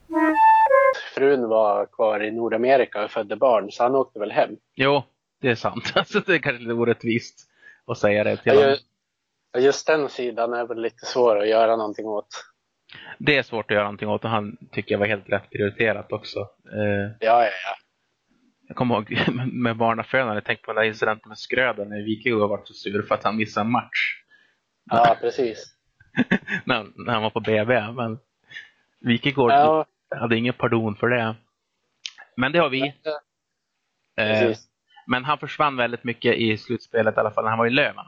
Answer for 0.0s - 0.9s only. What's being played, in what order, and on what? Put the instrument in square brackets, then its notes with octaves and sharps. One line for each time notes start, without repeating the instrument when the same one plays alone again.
[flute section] D#4 E4
A5
C5 C#5